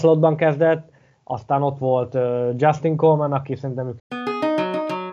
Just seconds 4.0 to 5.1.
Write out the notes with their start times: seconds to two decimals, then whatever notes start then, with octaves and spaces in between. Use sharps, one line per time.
4.11 B3
4.27 G#4
4.42 D#4
4.58 F#3
4.74 D#4
4.89 F#3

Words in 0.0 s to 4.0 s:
slotban kezdett, aztán ott volt Justin Coleman, aki szerintem